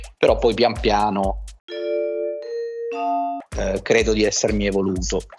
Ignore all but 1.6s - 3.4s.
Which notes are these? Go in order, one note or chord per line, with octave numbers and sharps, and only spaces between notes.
F4 A4 D5
A#4
C#4 F5 A5 D#6